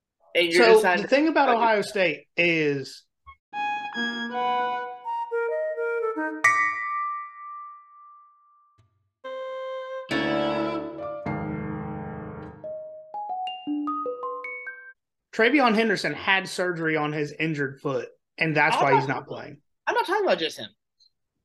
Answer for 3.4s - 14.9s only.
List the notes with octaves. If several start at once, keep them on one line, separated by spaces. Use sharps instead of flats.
G#5
A#3 G#6
B4 F#5
A#5
A#4
D#5
A#4
A4
D#4
D6 A#6 B6 C#7
C5
D2 A3 A#3 C#4 D4 E4
D5 F5 D6
F1 D#2 G#2 F5 C7
D#5
G#5
F#5
F7
D4
D#6
B4
C6
C#7
G6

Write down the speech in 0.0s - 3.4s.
And you're so the thing about Ohio State is